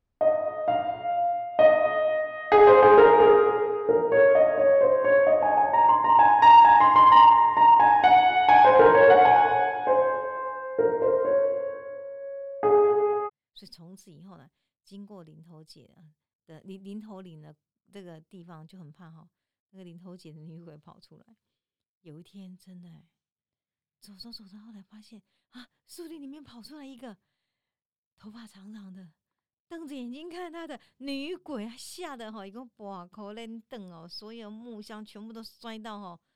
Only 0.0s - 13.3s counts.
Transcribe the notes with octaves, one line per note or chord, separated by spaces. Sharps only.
D#5
F5
D#5
G#4
C5
G#4
A#4
G#4
A#4
C#5
D#5
C#5
C5
C#5
D#5
G#5
G#5
A#5
C6
A#5
G#5
A#5
G#5
C6
C6
A#5
A#5
G#5
F#5
G#5
C5
A#4
C#5
F#5
G#5
C5
A#4
C5
C#5
G#4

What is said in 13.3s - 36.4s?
所以从此以后呢，经过林头姐的林林头岭的这个地方就很怕哈，那个林头姐的女鬼跑出来。有一天真的。走走走着，后来发现啊，树林里面跑出来一个头发长长的，瞪着眼睛看他的女鬼啊，吓得哈一个把口连瞪哦，所有木箱全部都摔到哈，